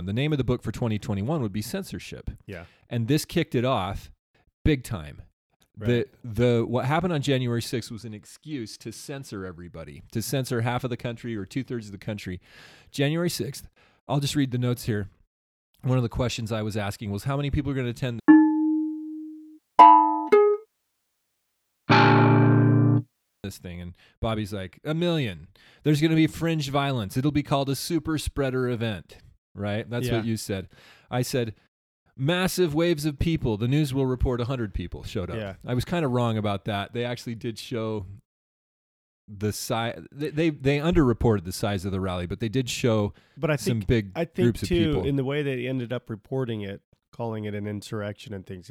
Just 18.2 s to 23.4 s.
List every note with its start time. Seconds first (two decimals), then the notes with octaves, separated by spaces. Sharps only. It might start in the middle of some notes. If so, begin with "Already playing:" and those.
18.28 D#4
19.79 D#4 F5 A5 B5
20.32 G#4
21.90 A#2 D3 G4 G#5 A5